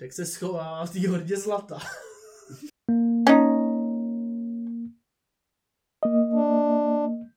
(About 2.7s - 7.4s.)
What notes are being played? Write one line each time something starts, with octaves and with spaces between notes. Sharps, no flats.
A#3
C#4 D#4
A#3 D#5
D4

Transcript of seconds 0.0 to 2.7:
tak se schovává v té hordě zlata.